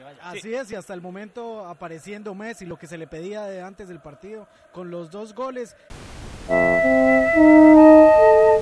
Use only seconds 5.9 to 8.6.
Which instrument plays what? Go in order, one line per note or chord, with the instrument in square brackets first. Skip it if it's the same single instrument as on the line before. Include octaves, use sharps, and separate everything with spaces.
[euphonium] F2 [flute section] E5
[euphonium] C4
D#4
[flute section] D#5 A5
[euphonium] A4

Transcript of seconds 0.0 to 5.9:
Vaya. Así es, y hasta el momento apareciendo Messi, lo que se le pedía de antes del partido, con los dos goles.